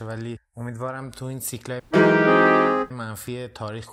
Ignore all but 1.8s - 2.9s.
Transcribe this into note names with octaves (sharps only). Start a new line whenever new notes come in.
E3 F#3 G#3 D#4 G4 A#4
C4 G#4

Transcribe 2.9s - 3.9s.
منفی تاریخ